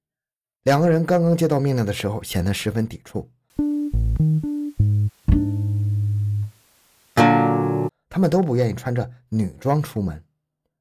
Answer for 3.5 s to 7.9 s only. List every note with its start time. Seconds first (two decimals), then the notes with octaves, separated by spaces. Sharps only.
3.59 D4
3.93 A1
4.19 D#3
4.43 D4
4.79 G#2
5.28 G#2 D4
7.17 A#2 D3 F#3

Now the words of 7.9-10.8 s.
他们都不愿意穿着女装出门，